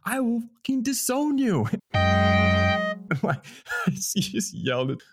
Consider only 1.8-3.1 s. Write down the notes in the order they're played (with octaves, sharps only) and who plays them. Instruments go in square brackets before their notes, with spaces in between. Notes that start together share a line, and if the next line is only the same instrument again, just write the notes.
[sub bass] F#2 [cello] F#3 G#3 [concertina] D#5 [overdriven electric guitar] G5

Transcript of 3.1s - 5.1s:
like, he just yelled it.